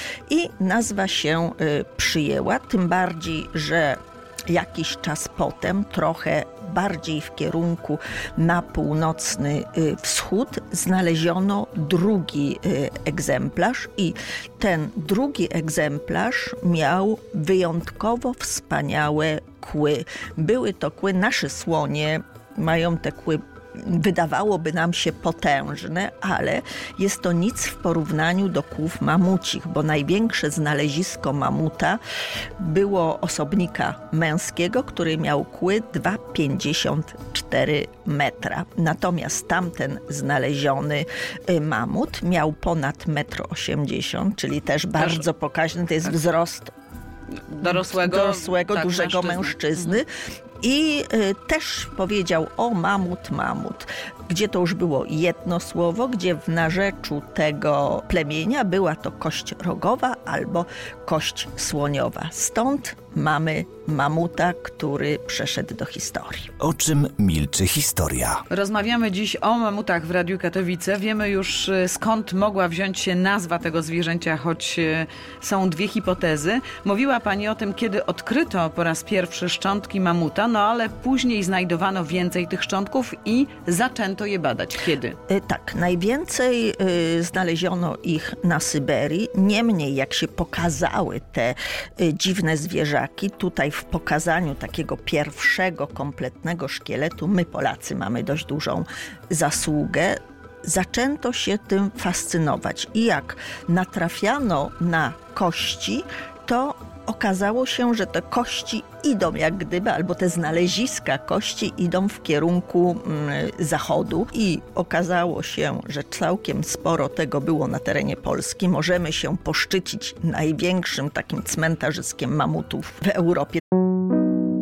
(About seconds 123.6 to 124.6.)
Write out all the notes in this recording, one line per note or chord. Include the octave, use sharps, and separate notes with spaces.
F#3
B3 D#4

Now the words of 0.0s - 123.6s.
I nazwa się y, przyjęła, tym bardziej, że jakiś czas potem, trochę bardziej w kierunku na północny y, wschód, znaleziono drugi y, egzemplarz i ten drugi egzemplarz miał wyjątkowo wspaniałe kły. Były to kły, nasze słonie mają te kły wydawałoby nam się potężne, ale jest to nic w porównaniu do kłów mamucich, bo największe znalezisko mamuta było osobnika męskiego, który miał kły 2,54 metra. Natomiast tamten znaleziony y, mamut miał ponad 1,80 m, czyli też bardzo pokaźny. To jest wzrost dorosłego, dorosłego tak, dużego mężczyzny. mężczyzny. I y, też powiedział o mamut, mamut, gdzie to już było jedno słowo, gdzie w narzeczu tego plemienia była to kość rogowa albo kość słoniowa. Stąd mamy mamuta, który przeszedł do historii. O czym milczy historia? Rozmawiamy dziś o mamutach w Radiu Katowice. Wiemy już y, skąd mogła wziąć się nazwa tego zwierzęcia, choć y, są dwie hipotezy. Mówiła Pani o tym, kiedy odkryto po raz pierwszy szczątki mamuta, no ale później znajdowano więcej tych szczątków i zaczęto je badać. Kiedy? Y, tak, najwięcej znaleziono ich na Syberii. Niemniej, jak się pokazały te dziwne zwierzaki, tutaj w pokazaniu takiego pierwszego kompletnego szkieletu my Polacy mamy dość dużą zasługę. Zaczęto się tym fascynować i jak natrafiano na kości, to okazało się, że te kości idą jak gdyby, albo te znaleziska kości idą w kierunku mm, zachodu i okazało się, że całkiem sporo tego było na terenie Polski. Możemy się poszczycić największym takim cmentarzyskiem mamutów w Europie.